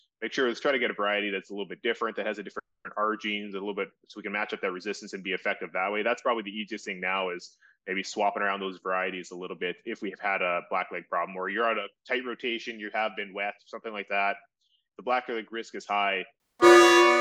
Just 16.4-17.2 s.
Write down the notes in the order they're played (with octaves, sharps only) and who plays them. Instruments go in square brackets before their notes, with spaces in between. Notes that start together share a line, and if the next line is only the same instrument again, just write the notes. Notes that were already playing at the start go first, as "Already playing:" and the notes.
[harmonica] B3 C#5 D5 [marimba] F4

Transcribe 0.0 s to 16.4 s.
make sure let's try to get a variety that's a little bit different, that has a different R genes, a little bit, so we can match up that resistance and be effective that way. That's probably the easiest thing now is maybe swapping around those varieties a little bit if we have had a blackleg problem or you're on a tight rotation, you have been wet, something like that. The blackleg risk is high.